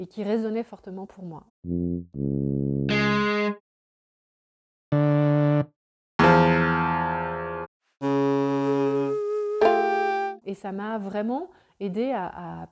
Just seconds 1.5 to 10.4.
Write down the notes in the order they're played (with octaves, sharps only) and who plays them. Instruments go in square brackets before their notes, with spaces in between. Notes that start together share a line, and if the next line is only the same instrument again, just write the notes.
[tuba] F2
C#2
[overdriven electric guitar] G#3
[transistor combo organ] D3
[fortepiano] E2 F3
[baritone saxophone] C#3 [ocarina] G#4
[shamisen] A3 F4 [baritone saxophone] G4